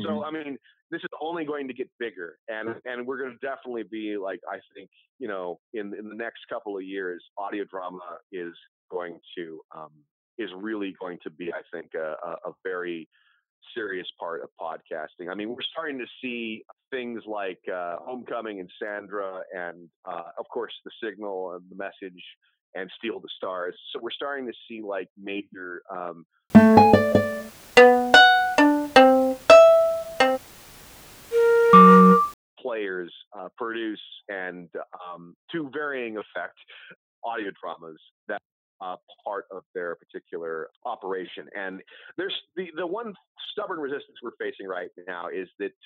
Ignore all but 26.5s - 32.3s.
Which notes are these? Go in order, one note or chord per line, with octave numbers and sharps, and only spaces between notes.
A3
G#5
D5
D5
B3
F#5
D4
C4
E5
C4
A#4
F#3 D6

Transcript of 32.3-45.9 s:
players uh, produce and um, to varying effect audio dramas that uh, part of their particular operation. And there's the, the one stubborn resistance we're facing right now is that